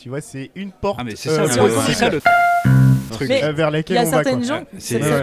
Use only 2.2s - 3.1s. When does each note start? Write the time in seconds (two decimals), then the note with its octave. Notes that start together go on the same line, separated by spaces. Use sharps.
2.26 F5
2.65 C2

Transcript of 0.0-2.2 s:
Tu vois, c'est une porte Ah mais c'est euh, ça, le- possible, c'est ça, le